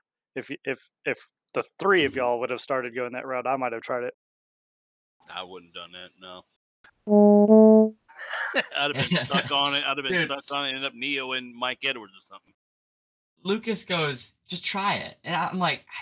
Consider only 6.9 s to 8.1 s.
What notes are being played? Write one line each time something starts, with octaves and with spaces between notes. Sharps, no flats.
G#3
A3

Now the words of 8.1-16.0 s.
I'd have been stuck on it. I'd have been Dude. stuck on it. Ended up Neo and Mike Edwards or something. Lucas goes, just try it, and I'm like,